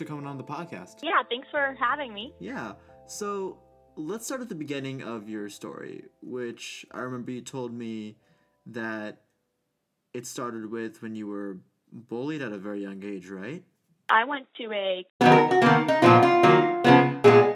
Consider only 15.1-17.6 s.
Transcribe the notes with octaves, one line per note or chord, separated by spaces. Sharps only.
D#3 F#3 B3 B4
A#4
F#4
D#3 A#3 B3
D#4
A#2 F3 B3 F4
F4
D#3 F#3 A#3
C#3 F3 B3
A#2 G#3 B3 G#4